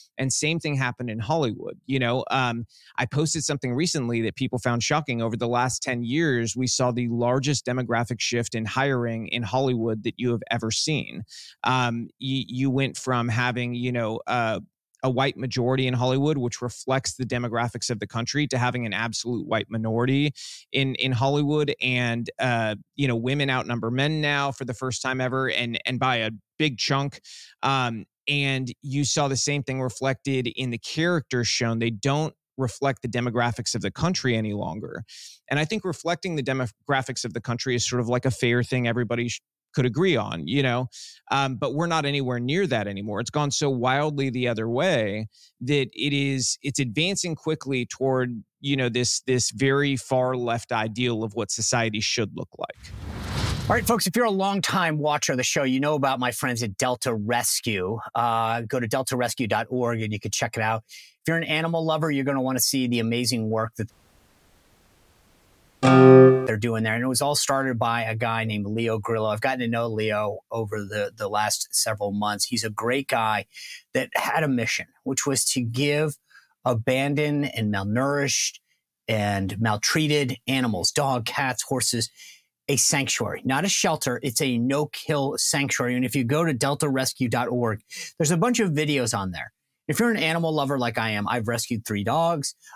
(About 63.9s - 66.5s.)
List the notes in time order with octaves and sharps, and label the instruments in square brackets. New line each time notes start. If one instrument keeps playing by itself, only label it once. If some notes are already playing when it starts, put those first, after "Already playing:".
[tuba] C3 [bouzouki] F3 F#3 G4